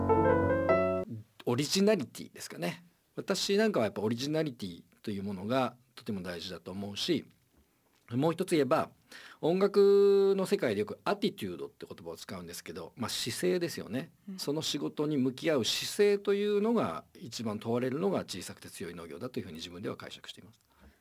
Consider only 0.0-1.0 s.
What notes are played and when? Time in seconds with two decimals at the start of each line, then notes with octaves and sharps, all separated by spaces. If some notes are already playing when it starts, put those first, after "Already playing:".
Already playing: F#1
0.09 A4
0.16 E3
0.25 C5
0.29 B4
0.42 F#2
0.49 C5
0.69 F#3 E5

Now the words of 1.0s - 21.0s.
オリジナリティですかね私なんかはやっぱオリジナリティというものがとても大事だと思うしもう一つ言えば音楽の世界でよくアティテュードって言葉を使うんですけど、まあ、姿勢ですよね、うん、その仕事に向き合う姿勢というのが一番問われるのが小さくて強い農業だというふうに自分では解釈しています。